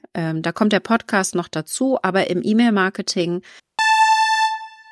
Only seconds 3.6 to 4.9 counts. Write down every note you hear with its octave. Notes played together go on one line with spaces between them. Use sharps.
A5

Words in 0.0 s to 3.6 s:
Ähm, da kommt der Podcast noch dazu, aber im E-Mail-Marketing